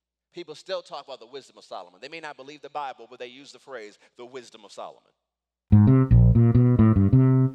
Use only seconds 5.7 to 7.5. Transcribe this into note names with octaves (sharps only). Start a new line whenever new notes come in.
G#2
C3
A#1
A#2
B2
A2
G2
C3